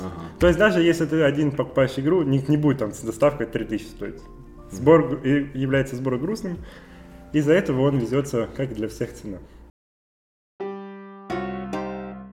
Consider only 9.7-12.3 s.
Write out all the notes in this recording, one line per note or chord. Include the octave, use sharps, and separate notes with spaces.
G3 G4
C2 F4 F#4 C#5
D#4 G4 C5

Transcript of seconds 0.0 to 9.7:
Ага. То есть даже если ты один покупаешь игру, не, не будет там с доставкой 3000 стоить. Сбор и является сбор грустным, из-за этого он везется, как и для всех цена.